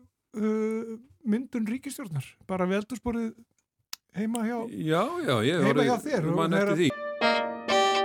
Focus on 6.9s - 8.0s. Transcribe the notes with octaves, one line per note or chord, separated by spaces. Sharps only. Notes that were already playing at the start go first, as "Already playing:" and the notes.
Already playing: D5
A#3 D#5
G4 D5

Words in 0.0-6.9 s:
uh, myndun ríkistjórnar, bara veldursporið heima hjá, Já, já, ég heima hjá þér og þegar, eftir því.